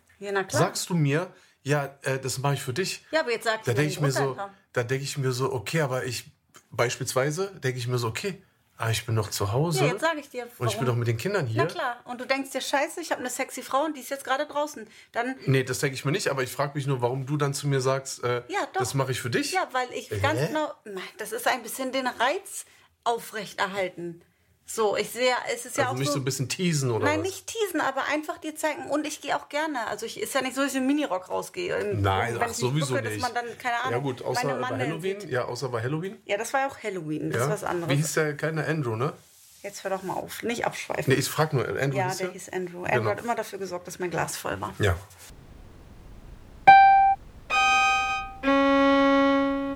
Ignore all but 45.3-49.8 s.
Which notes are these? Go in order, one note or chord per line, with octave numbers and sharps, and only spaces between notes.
G5
G5 D#6
C#4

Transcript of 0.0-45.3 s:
Ja, na klar. Sagst du mir, ja, äh, das mache ich für dich. ja, aber jetzt sagst Da du, denke wenn ich mir so, runterkomme. da denke ich mir so, okay, aber ich beispielsweise denke ich mir so, okay, ah, ich bin noch zu Hause Ja, jetzt sage ich dir, und ich bin warum. doch mit den Kindern hier. Na klar. Und du denkst dir, scheiße, ich habe eine sexy Frau und die ist jetzt gerade draußen. Dann, Nee, das denke ich mir nicht, aber ich frage mich nur, warum du dann zu mir sagst, äh, Ja, das mache ich für dich. ja, weil ich Hä? ganz genau, Nein, das ist ein bisschen den Reiz aufrechterhalten. So, ich sehe, es ist ja also auch mich so, so ein bisschen teasen oder Nein, was? nicht teasen, aber einfach dir zeigen. Und ich gehe auch gerne. Also ich ist ja nicht so, dass ich im Minirock rausgehe. Nein, ach, sowieso bücke, nicht. Dass man dann, keine Ahnung, ja gut, außer bei Halloween. sieht. Ja, außer bei Halloween. Ja, das war ja auch Halloween. Das ja. ist was anderes. Wie hieß der kleine Andrew, ne? Jetzt hör doch mal auf. Nicht abschweifen. Nee, ich frage nur, Andrew ja, hieß der der? hieß Andrew. Andrew Genau. hat immer dafür gesorgt, dass mein Glas voll war. Ja,